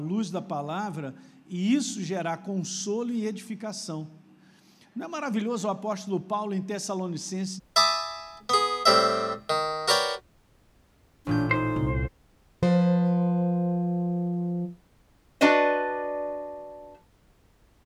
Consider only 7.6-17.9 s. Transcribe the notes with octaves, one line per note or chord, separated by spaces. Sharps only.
E5 G#5 A5 B5 D6 D#6
B3 G#4
A2 G3 C4 E5
D#3
F#4 A#4 B4 C#5 D5 G5
A1 A#2 D4 G6
D#4 C5
C2
F3 B4 C5
D4 F#4 B4 D5 D#5